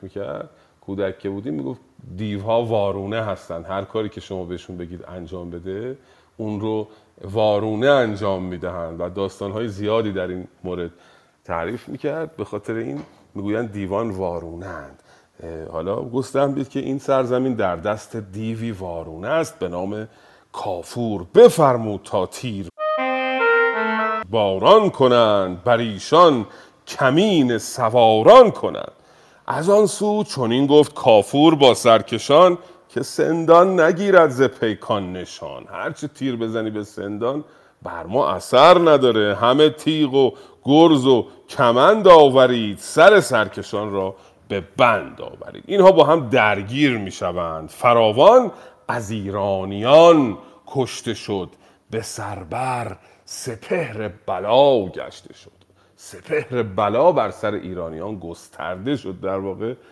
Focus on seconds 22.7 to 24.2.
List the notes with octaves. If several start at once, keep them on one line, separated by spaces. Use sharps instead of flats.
D#5
C4
A#4
A3
E5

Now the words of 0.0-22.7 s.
می‌کرد کودک که بودیم می‌گفت دیوها وارونه هستن. هر کاری که شما بهشون بگید انجام بده اون رو وارونه انجام می‌دهند و داستانهای زیادی در این مورد تعریف می‌کرد. به خاطر این می‌گویند دیوان وارونند. حالا گستهم بید که این سرزمین در دست دیوی وارونه است. به نام کافور. بفرمود تا تیر